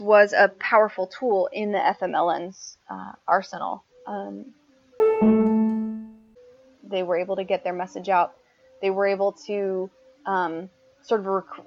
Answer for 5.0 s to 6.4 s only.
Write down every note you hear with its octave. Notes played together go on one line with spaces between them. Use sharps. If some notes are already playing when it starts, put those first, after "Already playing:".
Already playing: A4
A3